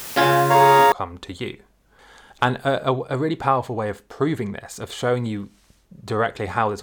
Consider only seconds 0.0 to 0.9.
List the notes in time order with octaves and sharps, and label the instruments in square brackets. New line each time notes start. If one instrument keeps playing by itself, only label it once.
[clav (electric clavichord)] C#3 F4 G#5
[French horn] G#4 [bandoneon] C#5 F5 A#5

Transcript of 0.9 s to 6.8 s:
come to you. And a, a, a really powerful way of proving this, of showing you directly how this